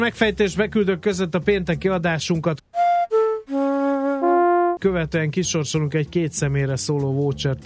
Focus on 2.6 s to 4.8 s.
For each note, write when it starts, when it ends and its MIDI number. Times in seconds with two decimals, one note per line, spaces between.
2.75 3.04 77
3.11 3.34 69
3.49 4.37 61
4.22 4.74 65